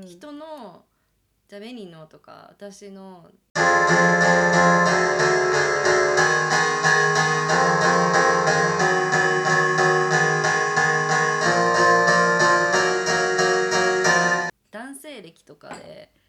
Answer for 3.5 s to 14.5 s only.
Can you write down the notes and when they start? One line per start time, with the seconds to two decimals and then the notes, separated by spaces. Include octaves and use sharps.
3.56 F2 F3 G#3 D4
3.87 F2 F3 G#3 D4
4.21 F2 F3 G#3 D4
4.53 F2 F3 G#3 D4
4.86 D2 D3 G#3 D#4
5.19 D2 D3 G#3 D#4
5.52 D2 D3 G#3 D#4
5.84 D2 D3 G#3 D#4
6.17 D#3 G#3 B3 D#4 G#4
6.51 D#3 G#3 B3 D#4 G#4
6.83 D#3 G#3 B3 D#4 G#4
7.15 D#3 G#3 B3 D#4 G#4
7.49 F2 D#3 G#3 D#4
7.81 F2 D#3 G#3 D#4
8.14 F2 D#3 G#3 D#4
8.47 F2 D#3 G#3 D#4
8.80 D#3 F#3 B3
9.12 D#3 F#3 B3
9.45 D#3 F#3 B3
9.78 D#3 F#3 B3
10.11 D#3 G#3 B3
10.44 D#3 G#3 B3
10.77 D#3 G#3 B3
11.09 D#3 G#3 B3
11.41 A#2 F3 A#3 D#4
11.74 A#2 F3 A#3 D#4
12.07 A#2 F3 A#3 D#4
12.40 A#2 F3 A#3 D#4
12.73 F#3 A#3 D#4 A#4
13.06 F#3 A#3 D#4 A#4
13.38 F#3 A#3 D#4 A#4
13.71 F#3 A#3 D#4 A#4
14.04 F3 B3 D#4 A#4 D5